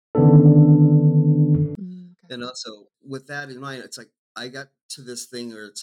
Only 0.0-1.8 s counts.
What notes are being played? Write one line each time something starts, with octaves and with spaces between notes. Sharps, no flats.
D3 D#3 B3 C#4 D4 A4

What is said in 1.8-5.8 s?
Mm, okay. And also with that in mind, it's like I got to this thing where it's